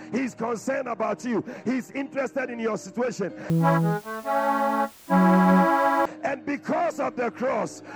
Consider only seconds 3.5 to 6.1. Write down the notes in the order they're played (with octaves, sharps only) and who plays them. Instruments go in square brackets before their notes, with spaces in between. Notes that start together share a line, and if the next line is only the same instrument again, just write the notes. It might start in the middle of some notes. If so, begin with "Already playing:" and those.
Already playing: [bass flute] E3
[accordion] C#4 E4
G#3
A3
A3 C#4
[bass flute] F#3 [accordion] C#4 E4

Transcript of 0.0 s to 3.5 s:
He's concerned about you, He's interested in your situation.